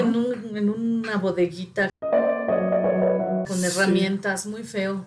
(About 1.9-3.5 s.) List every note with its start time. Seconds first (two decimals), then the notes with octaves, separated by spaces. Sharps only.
2.02 D#5
2.12 A#3 C5 D5
2.48 F#3 C#5 D#5
2.72 D5
2.83 F#3 C#5 D#5
3.01 B4 C#5
3.19 F#3 E5 F#5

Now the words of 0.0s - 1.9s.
en, un- en una bodeguita